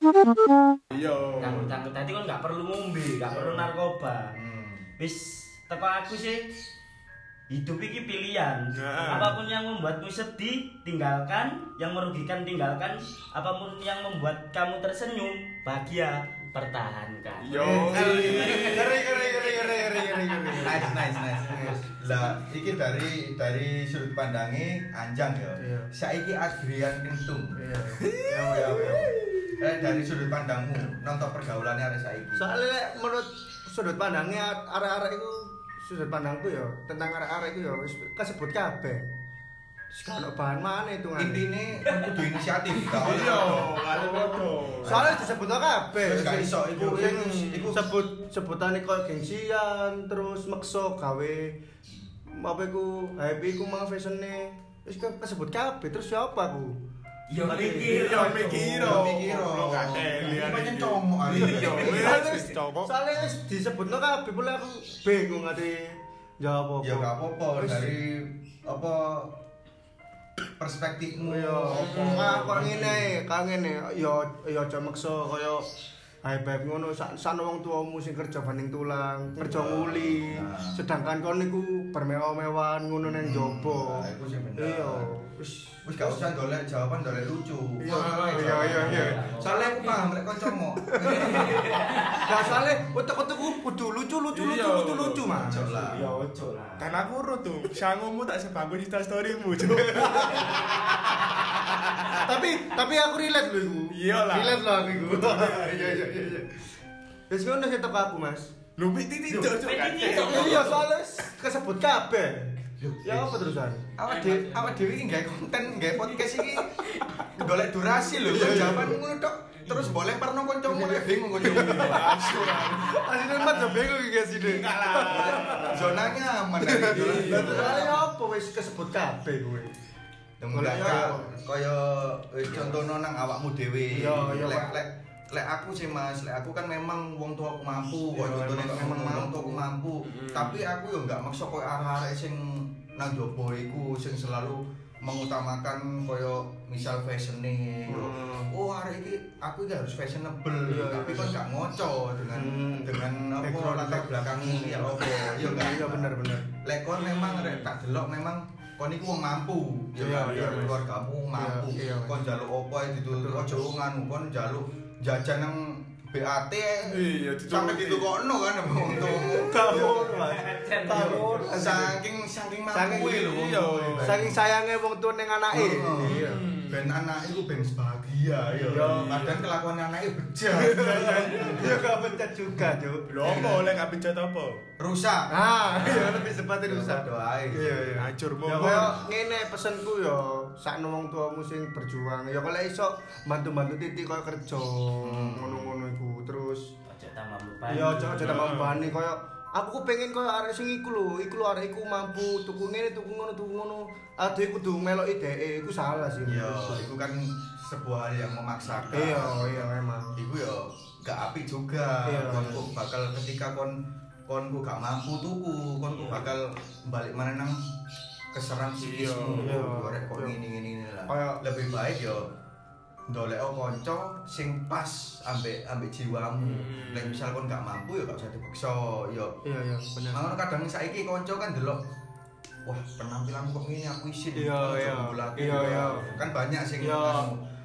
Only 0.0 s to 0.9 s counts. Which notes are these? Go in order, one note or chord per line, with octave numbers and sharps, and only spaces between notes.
D#4
G4
A#3
A4
C#4